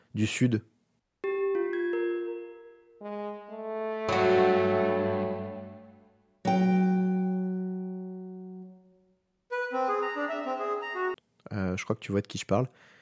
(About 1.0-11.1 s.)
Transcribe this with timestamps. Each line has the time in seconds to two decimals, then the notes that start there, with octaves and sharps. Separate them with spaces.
1.24 G4
1.55 F4
1.73 G#6
1.93 A#4
3.01 G#3
3.50 A3
4.09 G2 F#3 F#4
6.45 F#3 G5
9.52 B4
9.73 C4
9.88 G#4
10.02 A#5
10.16 D4
10.29 E5
10.46 C4
10.59 G#4
10.82 A#5
10.95 F#4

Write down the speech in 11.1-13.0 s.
Euh, je crois que tu vois de qui je parle.